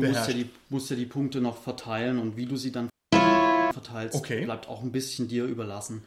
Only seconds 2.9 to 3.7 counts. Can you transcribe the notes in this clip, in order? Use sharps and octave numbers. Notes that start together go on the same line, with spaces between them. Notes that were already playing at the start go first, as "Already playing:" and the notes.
E4 F4 C#5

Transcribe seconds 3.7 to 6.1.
verteilst, Okay. bleibt auch ein bisschen dir überlassen.